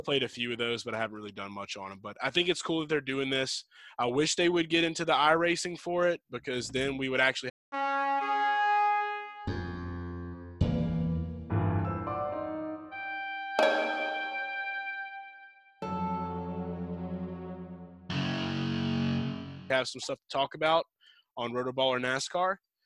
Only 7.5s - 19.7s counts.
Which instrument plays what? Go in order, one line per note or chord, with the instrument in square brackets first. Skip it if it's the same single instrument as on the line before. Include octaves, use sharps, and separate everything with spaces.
[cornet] C#4
G#4
[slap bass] F2
E2 E3 A#3
[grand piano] G1 E2 G2 A#2 E3
C5 E6
D5 F#5 C6 D6
D#4
[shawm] G5
[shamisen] D#4 C#5
[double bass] F2 [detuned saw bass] F#3 [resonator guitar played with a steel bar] A4
[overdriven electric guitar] F#2 C#3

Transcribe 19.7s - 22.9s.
have some stuff to talk about on Rotoball or NASCAR.